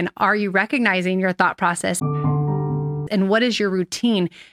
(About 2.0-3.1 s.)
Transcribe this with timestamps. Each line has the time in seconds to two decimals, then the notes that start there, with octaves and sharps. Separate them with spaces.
2.01 D3 D6
2.24 D3 C6
2.48 G3 A#5
2.70 D3